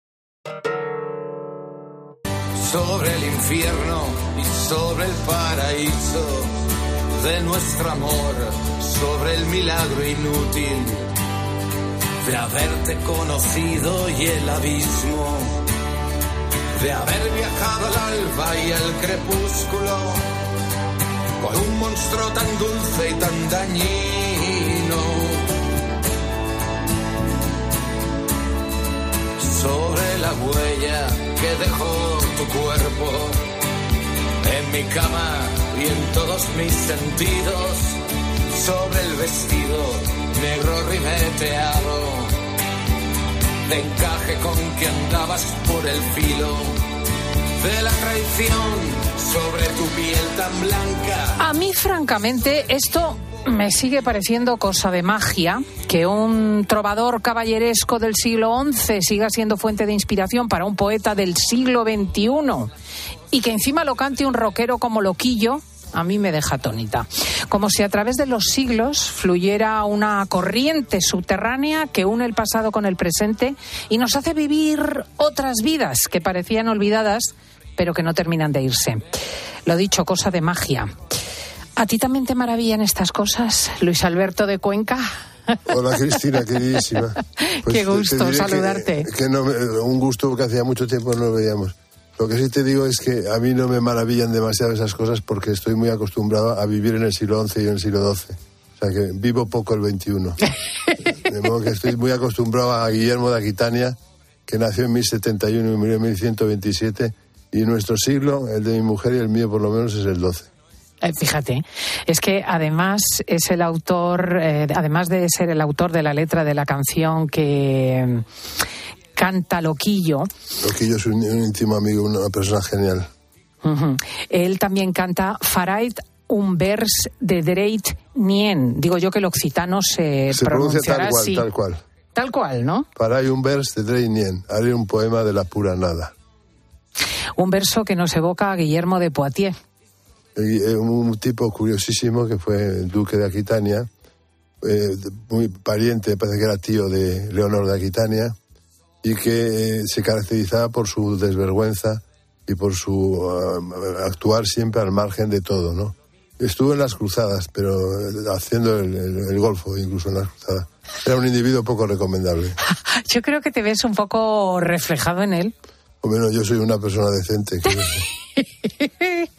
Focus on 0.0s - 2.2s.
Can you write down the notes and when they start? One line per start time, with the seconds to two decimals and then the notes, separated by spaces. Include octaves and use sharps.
0.46 D#3 F#3 G3
0.65 D3 E3 F#3 A#4 A#6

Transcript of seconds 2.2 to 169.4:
sobre el infierno y sobre el paraíso de nuestro amor, sobre el milagro inútil de haberte conocido y el abismo, de haber viajado al alba y al crepúsculo un monstruo tan dulce y tan dañino. Sobre la huella que dejó tu cuerpo en mi cama y en todos mis sentidos, sobre el vestido negro ribeteado, de encaje con que andabas por el filo de la traición sobre tu piel tan blanca. A mí, francamente, esto me sigue pareciendo cosa de magia que un trovador caballeresco del siglo XI siga siendo fuente de inspiración para un poeta del siglo XXI y que encima lo cante un rockero como Loquillo. A mí me deja atónita. Como si a través de los siglos fluyera una corriente subterránea que une el pasado con el presente y nos hace vivir otras vidas que parecían olvidadas pero que no terminan de irse. Lo dicho, cosa de magia. ¿A ti también te maravillan estas cosas, Luis Alberto de Cuenca? Hola Cristina, queridísima. Pues Qué gusto saludarte. Que, no un gusto que hacía mucho tiempo no lo veíamos. Lo que sí te digo es que a mí no me maravillan demasiado esas cosas porque estoy muy acostumbrado a vivir en el siglo XI y en el siglo XII. O sea que vivo poco el XXI. De modo que estoy muy acostumbrado a Guillermo de Aquitania, que nació en 1071 y murió en 1127 y nuestro siglo, el de mi mujer y el mío por lo menos, es el 12. Eh, fíjate, es que además es el autor, eh, además de ser el autor de la letra de la canción que mm, canta Loquillo. Loquillo es un, íntimo amigo, una persona genial. Él también canta Farait un vers de Dreit Nien. Digo yo que el occitano se, se pronuncia tal cual, así. tal cual. Tal cual, ¿no? Farait un vers de Dreit Nien. Haré un poema de la pura nada. Un verso que nos evoca a Guillermo de Poitiers. Eh, un tipo curiosísimo que fue el duque de Aquitania, eh, muy pariente, parece que era tío de Leonor de Aquitania, y que eh, se caracterizaba por su desvergüenza y por su actuar siempre al margen de todo, ¿no? Estuvo en las cruzadas, pero haciendo el, el, golfo, incluso en las cruzadas. Era un individuo poco recomendable. Yo creo que te ves un poco reflejado en él. Bueno, yo soy una persona decente.